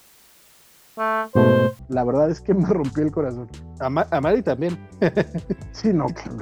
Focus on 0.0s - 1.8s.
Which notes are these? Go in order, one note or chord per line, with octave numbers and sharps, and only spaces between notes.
A3
G#2 B2 A3 C5